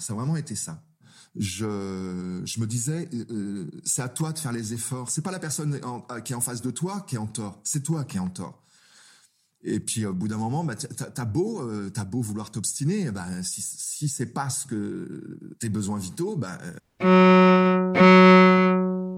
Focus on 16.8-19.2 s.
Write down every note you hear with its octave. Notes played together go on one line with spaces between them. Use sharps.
F#3
F#3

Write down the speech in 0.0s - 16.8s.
Ça a vraiment été ça. Je, je me disais, euh, c'est à toi de faire les efforts. C'est pas la personne qui est en face de toi qui est en tort. C'est toi qui es en tort. Et puis au bout d'un moment, bah, t'as beau, euh, beau vouloir t'obstiner, bah, si, si c'est pas ce que tes besoins vitaux, bah,